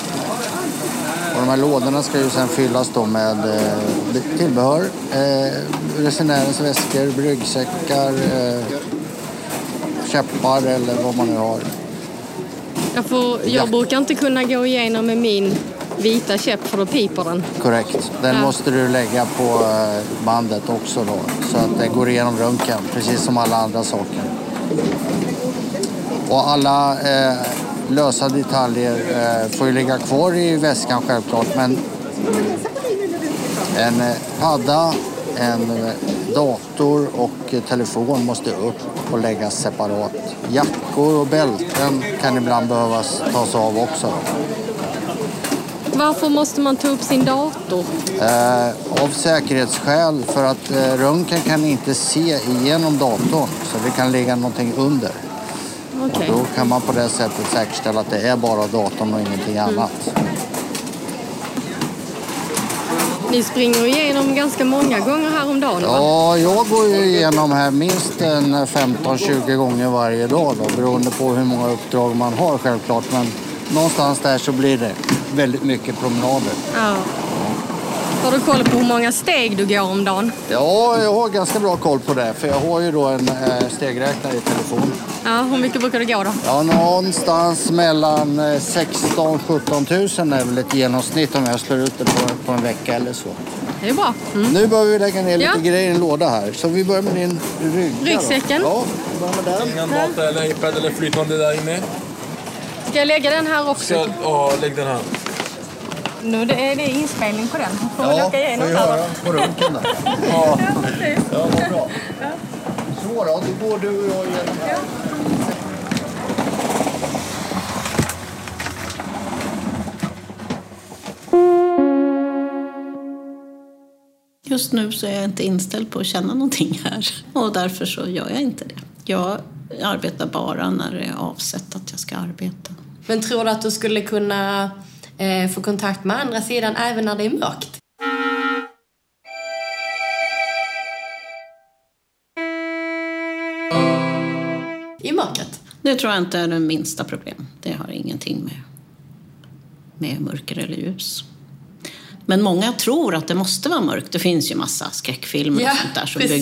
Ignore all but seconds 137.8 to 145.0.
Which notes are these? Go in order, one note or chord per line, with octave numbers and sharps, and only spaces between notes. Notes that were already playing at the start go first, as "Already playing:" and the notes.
C4 C#4 A#4
E5 G5 D7
E4
C3 E3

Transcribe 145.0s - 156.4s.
I mörkret? Det tror jag inte är det minsta problem. Det har ingenting med, med mörker eller ljus. Men många tror att det måste vara mörkt. Det finns ju massa skräckfilmer Ja, och sånt där som precis.